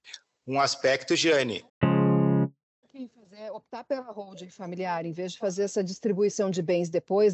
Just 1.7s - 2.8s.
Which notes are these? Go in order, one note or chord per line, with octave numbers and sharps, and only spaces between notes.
C#3 F3 G#3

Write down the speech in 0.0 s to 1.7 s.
um aspecto, Giane.